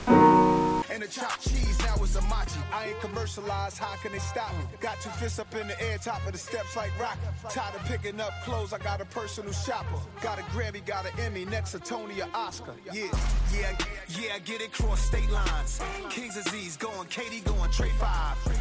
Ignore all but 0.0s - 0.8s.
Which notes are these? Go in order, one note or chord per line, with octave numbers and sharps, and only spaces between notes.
D#3 F#3 B3